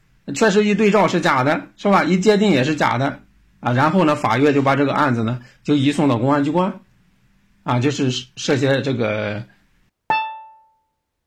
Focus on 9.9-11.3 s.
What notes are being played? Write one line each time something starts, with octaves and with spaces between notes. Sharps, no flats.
A5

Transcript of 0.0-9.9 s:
确实一对照是假的，是吧？一鉴定也是假的。啊，然后呢，法院就把这个案子呢就移送到公安机关，啊，就是涉嫌这个